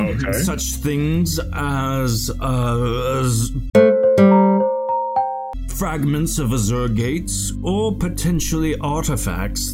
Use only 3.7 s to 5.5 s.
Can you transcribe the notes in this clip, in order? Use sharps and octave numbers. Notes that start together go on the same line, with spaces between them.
A3 C5
C5
G3
A#5
C5
A#5
G5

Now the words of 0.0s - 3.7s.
Okay. such things as, uh, as